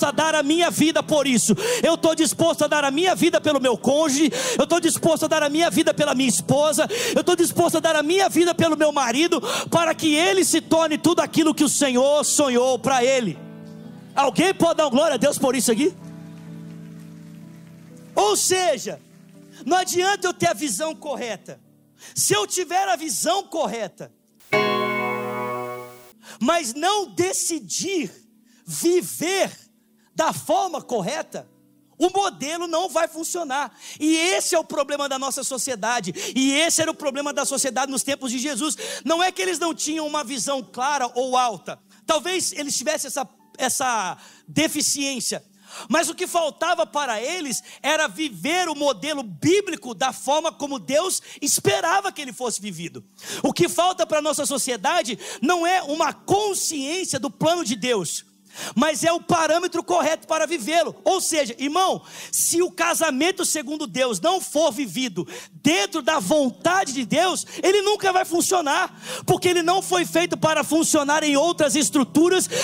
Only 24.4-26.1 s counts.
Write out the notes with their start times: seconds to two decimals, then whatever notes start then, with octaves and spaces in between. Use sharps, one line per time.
24.53 B2 G#3 F#4